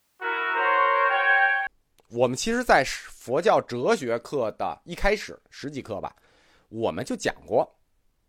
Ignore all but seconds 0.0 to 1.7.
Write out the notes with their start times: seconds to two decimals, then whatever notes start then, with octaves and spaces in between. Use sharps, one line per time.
0.21 E4 F#4 A#4
0.55 F#4 A#4 C5 C#5
1.09 C#5 G5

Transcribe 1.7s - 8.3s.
我们其实，在佛教哲学课的一开始十几课吧，我们就讲过，